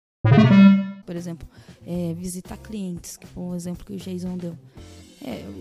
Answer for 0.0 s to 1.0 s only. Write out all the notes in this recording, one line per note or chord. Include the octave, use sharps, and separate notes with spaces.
A2
C#3
A3
C3
G3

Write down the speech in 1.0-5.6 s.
Por exemplo, é, visitar clientes, que foi o exemplo que o Jason deu. É,